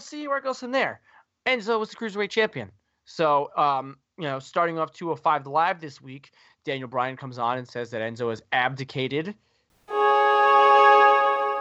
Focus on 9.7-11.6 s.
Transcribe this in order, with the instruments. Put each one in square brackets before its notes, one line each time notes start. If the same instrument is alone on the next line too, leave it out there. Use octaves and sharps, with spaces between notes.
[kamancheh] G#4 C#5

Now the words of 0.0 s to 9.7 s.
see where it goes from there. Enzo was the cruiserweight champion. So um, you know, starting off 205 live this week, Daniel Bryan comes on and says that Enzo has abdicated